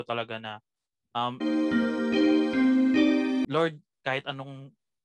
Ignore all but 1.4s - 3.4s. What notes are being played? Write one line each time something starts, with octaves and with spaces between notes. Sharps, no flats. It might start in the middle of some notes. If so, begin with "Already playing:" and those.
Already playing: A#3 D#4 G4 C5
A#3
D#4 G4 C5
C4
D#4 G4 D5